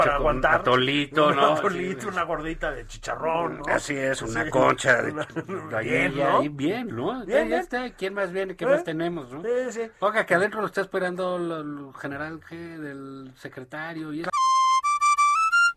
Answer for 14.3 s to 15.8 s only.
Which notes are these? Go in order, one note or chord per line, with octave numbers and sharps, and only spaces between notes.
D6
C6
D6
D6
D6
E6
F6